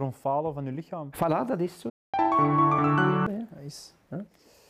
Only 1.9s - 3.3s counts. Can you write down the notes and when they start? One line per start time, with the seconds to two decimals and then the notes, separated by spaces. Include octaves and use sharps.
2.14 G5
2.19 E4 A5
2.32 C#6
2.38 D3
2.45 C#6
2.58 E4 C#6
2.71 D6
2.78 D3
2.84 E6
2.98 F#3 F#6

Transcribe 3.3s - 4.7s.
Hè? Dat is. Ja.